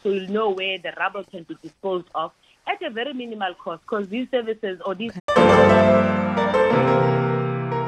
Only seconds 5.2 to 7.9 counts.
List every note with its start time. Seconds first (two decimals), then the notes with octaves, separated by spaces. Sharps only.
5.28 D5
5.36 G2 F3 A#3 A4 C5
5.49 D5
5.52 A4 C5
5.69 C5 E5
6.37 A#4 D5
6.54 A4 C5
6.70 C3 E3 A#3 A#4
6.87 A#4
7.71 A#4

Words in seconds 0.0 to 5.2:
So you'll know where the rubble can be disposed of at a very minimal cost because these services or these Okay.